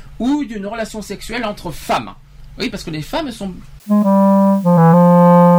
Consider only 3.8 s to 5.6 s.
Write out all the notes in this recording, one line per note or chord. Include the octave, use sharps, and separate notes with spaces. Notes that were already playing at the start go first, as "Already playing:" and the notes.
G#3
G3
F3
E3
F3